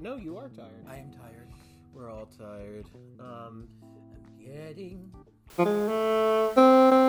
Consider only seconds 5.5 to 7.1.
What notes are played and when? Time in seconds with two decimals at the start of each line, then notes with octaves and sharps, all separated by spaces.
5.59 F3
5.65 G#3
5.88 A3
6.57 C4
6.91 C4